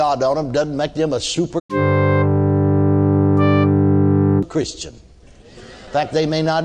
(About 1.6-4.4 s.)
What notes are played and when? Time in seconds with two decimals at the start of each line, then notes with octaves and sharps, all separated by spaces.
1.71 G2 D3 G3 C5
3.38 D5